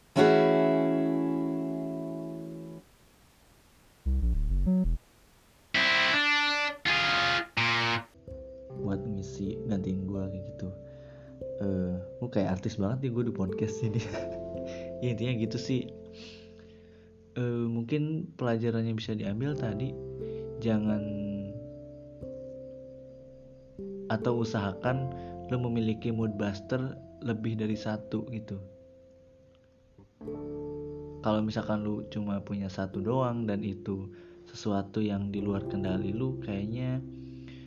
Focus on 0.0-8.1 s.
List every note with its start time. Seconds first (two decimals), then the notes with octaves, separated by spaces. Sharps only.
0.16 E3 A3 C#4 E4 F#4 G#4
4.05 C2
4.22 A#1
4.34 D1
4.49 F#1
4.66 F#3
4.84 E1
5.75 C4 E4
6.13 D4
6.87 F4 G#4
7.58 A#2